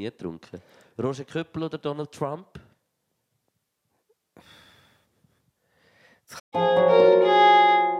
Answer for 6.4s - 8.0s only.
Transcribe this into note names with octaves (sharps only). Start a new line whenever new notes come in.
F3 G#4
F#3
A#4
F4
G#4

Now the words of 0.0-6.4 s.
nie getrunken. Roger Köppel oder Donald Trump? Das